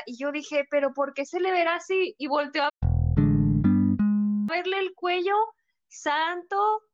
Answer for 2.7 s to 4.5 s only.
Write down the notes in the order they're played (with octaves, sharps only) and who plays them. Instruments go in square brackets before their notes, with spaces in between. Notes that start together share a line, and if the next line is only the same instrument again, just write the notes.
[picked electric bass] E1
A1 D3 G#3 D4
G2 G3 B3 D4
G#3